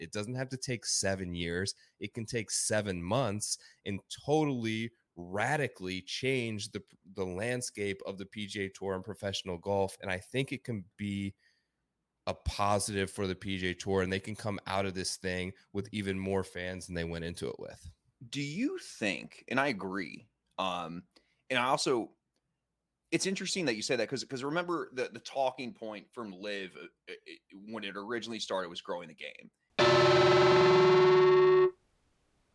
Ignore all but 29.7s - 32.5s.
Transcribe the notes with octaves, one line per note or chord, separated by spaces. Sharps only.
F4 F#4 D5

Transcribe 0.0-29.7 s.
It doesn't have to take seven years, it can take seven months and totally radically change the, the landscape of the PGA Tour and professional golf. And I think it can be a positive for the PJ Tour and they can come out of this thing with even more fans than they went into it with. Do you think, and I agree, um, and I also, it's interesting that you say that because because remember the the talking point from LIV uh, it, when it originally started was growing the game,